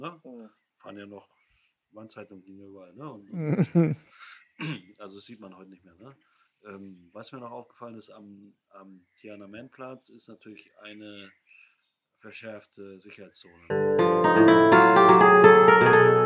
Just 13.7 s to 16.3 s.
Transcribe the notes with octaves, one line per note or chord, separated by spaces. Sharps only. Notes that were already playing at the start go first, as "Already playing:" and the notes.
Already playing: G2 D3
F3
D#4
A2
E4
F#3 F4
G4
F#3
G#4
F#3 A4
A#4
B2
G#4
A4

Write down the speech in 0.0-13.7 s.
Ne? Fahren ja noch Wandzeitungen ging überall. Ne? Und, und, also das sieht man heute nicht mehr. Ne? Ähm, was mir noch aufgefallen ist am, am Tiananmen-Platz, ist natürlich eine verschärfte Sicherheitszone.